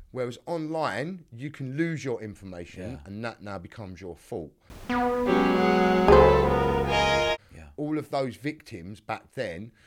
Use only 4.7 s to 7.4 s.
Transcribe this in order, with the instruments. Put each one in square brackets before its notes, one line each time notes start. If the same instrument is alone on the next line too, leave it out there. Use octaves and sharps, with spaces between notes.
[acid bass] B3
[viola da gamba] F#3 G#3 [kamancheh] C#4 G4
[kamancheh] G#4 F#5
[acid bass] C#2 [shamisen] G#4 C5 [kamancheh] A4 B5
[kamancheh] B3 A#4
[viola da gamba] F4 A#4 D#5 [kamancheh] G#5